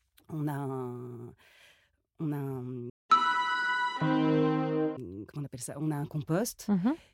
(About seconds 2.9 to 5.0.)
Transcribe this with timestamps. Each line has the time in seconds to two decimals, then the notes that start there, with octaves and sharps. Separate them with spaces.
3.11 B5 E6 F#6
4.01 D#3 C4